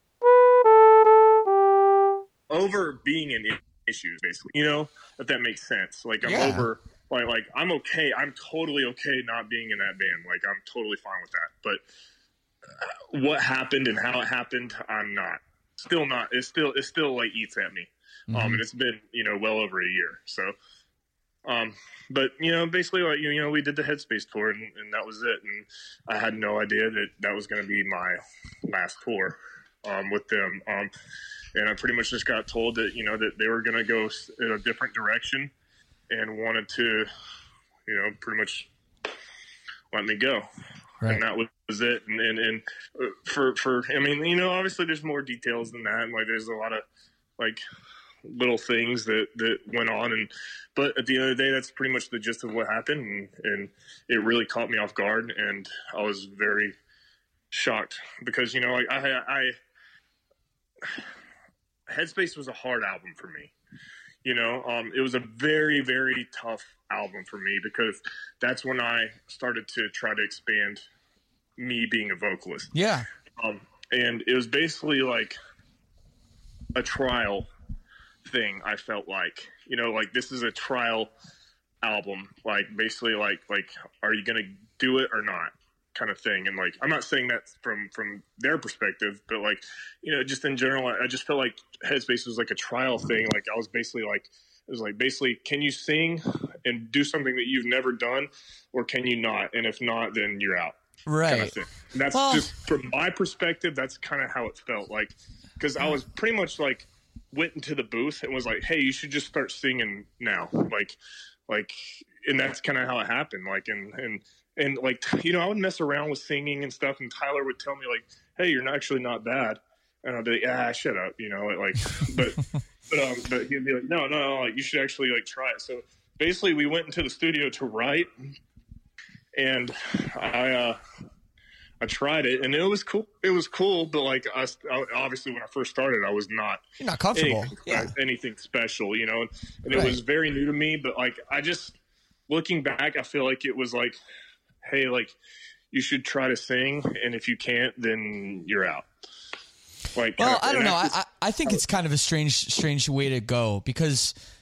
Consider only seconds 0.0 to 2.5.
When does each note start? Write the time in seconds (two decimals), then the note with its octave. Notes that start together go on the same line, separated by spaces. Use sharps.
0.24 B4
0.65 A4
1.05 A4
1.47 G4